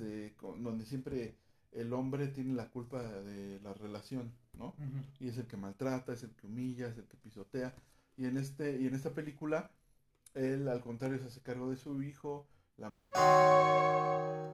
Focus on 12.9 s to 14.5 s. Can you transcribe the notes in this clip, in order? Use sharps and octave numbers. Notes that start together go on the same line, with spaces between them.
D#3 F#3 D#4 C#5 F#5 C6 C#6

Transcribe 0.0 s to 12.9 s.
de donde siempre el hombre tiene la culpa de la relación, ¿no? Y es el que maltrata, es el que humilla, es el que pisotea. Y en este y en esta película él al contrario se hace cargo de su hijo, la